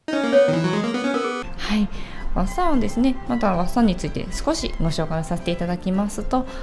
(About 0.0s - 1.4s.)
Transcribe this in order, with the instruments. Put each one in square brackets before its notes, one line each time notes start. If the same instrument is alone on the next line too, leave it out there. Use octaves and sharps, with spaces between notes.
[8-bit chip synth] D#4
C#4
A#3
[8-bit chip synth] B3 [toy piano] C#5
[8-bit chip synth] D#3
E3
F#3
G#3
A#3
B3
C#4
[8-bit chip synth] B3 [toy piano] A#4
[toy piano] G#4